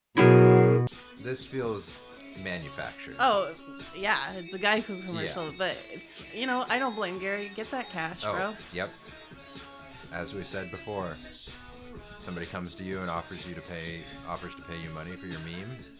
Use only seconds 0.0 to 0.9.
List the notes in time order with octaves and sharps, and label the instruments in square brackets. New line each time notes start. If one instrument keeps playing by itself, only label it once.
[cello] B2 [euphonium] F#3 [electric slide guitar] E4 G#4 A#4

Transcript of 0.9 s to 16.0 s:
This feels manufactured. oh yeah, it's a Geico commercial, Yeah. but it's you know I don't blame Gary. Get that cash, Oh, bro. yep. As we've said before, somebody comes to you and offers you to pay offers to pay you money for your meme,